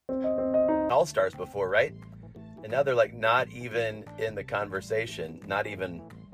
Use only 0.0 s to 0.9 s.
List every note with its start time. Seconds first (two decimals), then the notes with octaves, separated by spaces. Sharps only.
0.09 C4
0.24 D#5
0.38 C4
0.54 D#5
0.68 D#4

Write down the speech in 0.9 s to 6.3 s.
all stars before, right? And now they're like not even in the conversation. Not even